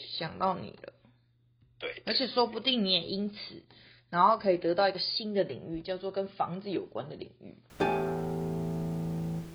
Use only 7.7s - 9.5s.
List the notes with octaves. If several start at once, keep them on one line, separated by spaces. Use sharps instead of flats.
E2 A2 G4 G#5 A5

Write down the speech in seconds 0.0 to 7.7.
想到你了。对，而且说不定你也因此，然后可以得到一个新的领域，叫做跟房子有关的领域。